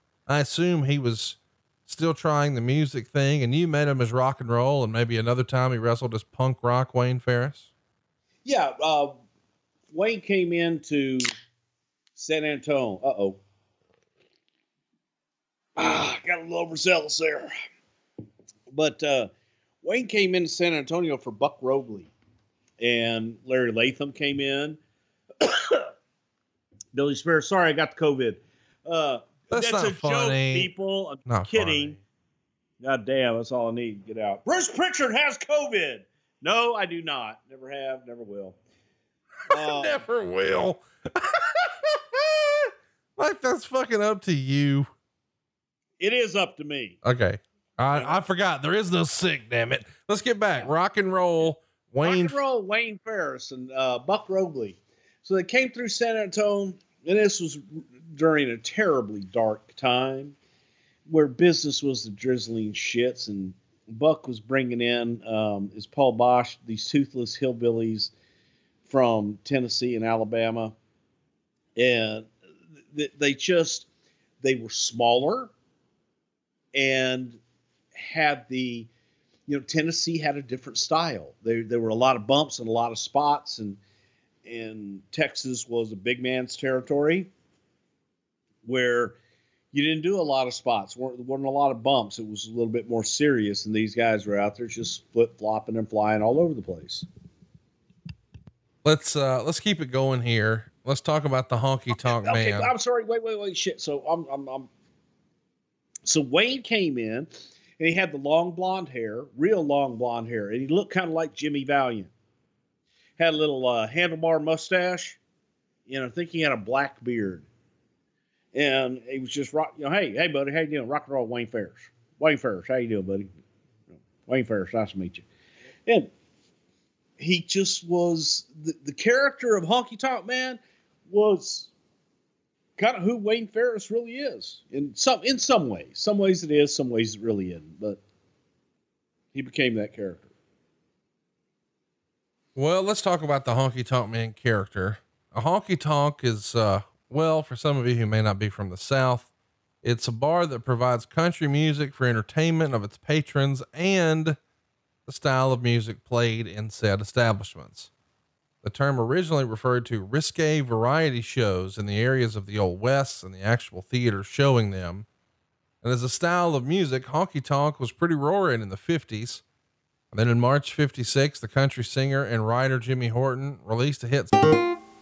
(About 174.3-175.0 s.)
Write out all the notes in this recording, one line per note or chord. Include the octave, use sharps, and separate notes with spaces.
G4
D#3
F4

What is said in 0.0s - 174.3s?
I assume he was still trying the music thing, and you met him as rock and roll, and maybe another time he wrestled as punk rock Wayne Farris. Yeah, uh, Wayne came into San Antonio. Uh oh. Ah, got a little overzealous there. But uh, Wayne came into San Antonio for Buck Robley, and Larry Latham came in. Billy Spears, sorry, I got the COVID. Uh, That's not a funny. joke, people. I'm Not kidding. God damn, that's all I need. Get out. Bruce Prichard has COVID. No, I do not. Never have. Never will. Uh, Never will. like that's fucking up to you. it is up to me. Okay. I, I forgot there is no sick, damn it. Let's get back. Rock and roll. Wayne Rock and roll Wayne Farris and uh, Buck Robley. So they came through San Antonio, and this was during a terribly dark time where business was the drizzling shits, and Buck was bringing in um, is Paul Boesch, these toothless hillbillies from Tennessee and Alabama, and th- they just they were smaller and had the you know Tennessee had a different style. There there were a lot of bumps and a lot of spots, and and Texas was a big man's territory where you didn't do a lot of spots. weren't wasn't a lot of bumps. It was a little bit more serious, and these guys were out there just flip flopping and flying all over the place. let's uh let's keep it going here. Let's talk about the honky tonk Okay, man. I'm sorry. Wait, wait, wait. Shit. So I'm, I'm, I'm. So Wayne came in, and he had the long blonde hair, real long blonde hair, and he looked kind of like Jimmy Valiant. Had a little uh, handlebar mustache, and I think he had a black beard. And he was just rock. You know, hey, hey, buddy, how you doing? Rock and roll, Wayne Farris. Wayne Farris, how you doing, buddy? Wayne Farris, nice to meet you. And he just was the, the character of Honky Tonk Man was kind of who Wayne Farris really is in some in some ways. Some ways it is, some ways it really isn't. But he became that character. Well, let's talk about the honky tonk man character. A honky tonk is, uh, well, for some of you who may not be from the South, it's a bar that provides country music for entertainment of its patrons and the style of music played in said establishments. The term originally referred to risque variety shows in the areas of the Old West and the actual theaters showing them. And as a style of music, honky tonk was pretty roaring in the 50s. And then in March 56, the country singer and writer Jimmy Horton released a hit